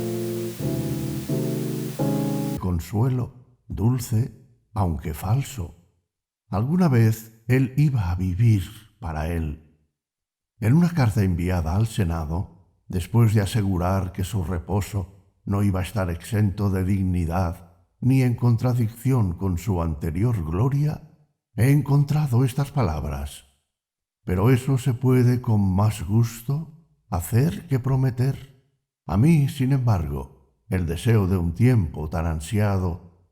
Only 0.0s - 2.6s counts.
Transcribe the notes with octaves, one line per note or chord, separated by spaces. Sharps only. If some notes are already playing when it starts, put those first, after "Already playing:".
Already playing: A#2 F3 A3
E1 D2 C3 E3
C3 D#3 F#3 A3
C3 D#3 G#3 C#4